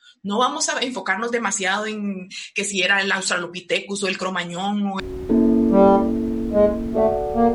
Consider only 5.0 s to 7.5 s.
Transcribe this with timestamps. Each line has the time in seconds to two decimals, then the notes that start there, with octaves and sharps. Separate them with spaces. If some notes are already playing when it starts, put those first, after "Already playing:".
Already playing: C#4 F#4
5.29 A#3 C#4 E4 A4
5.71 G3
6.53 G#3
6.94 A3 F#4 A4 D5 F#5
7.35 A#3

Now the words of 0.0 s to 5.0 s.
No vamos a enfocarnos demasiado en que si era el Australopithecus o el Cromañón o